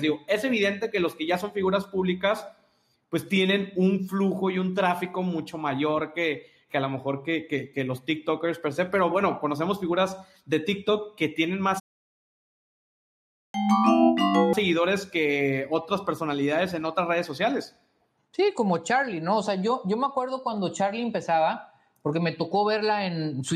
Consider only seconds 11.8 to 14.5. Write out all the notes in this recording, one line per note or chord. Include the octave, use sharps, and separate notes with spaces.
G#3 G5
A3 G5 B5 C#6 D6
B3 E4 E5 F5 G5
G3 D4 F5 C6 C#6
G3 F4 B4 G#5